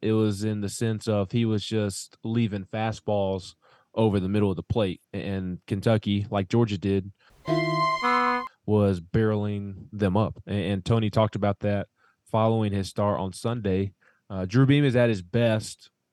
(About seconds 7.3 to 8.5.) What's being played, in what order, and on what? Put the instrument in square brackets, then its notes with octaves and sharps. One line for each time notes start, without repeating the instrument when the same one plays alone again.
[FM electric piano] D#3 E4 F4 [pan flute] E5 [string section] C6
[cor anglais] B3 [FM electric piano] C#6 [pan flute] E6